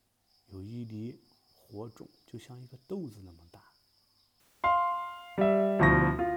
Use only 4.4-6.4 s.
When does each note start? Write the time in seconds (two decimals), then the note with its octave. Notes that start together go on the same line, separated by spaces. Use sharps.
4.64 F5 C6
5.38 G3 E5
5.79 D2 B2 F3 E4 C#6 A#6
6.19 F4